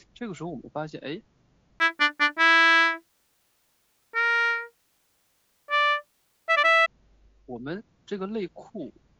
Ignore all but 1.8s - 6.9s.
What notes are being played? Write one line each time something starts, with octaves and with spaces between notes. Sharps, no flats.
E4
D4
D4
E4
A#4
D5
E5
D5
E5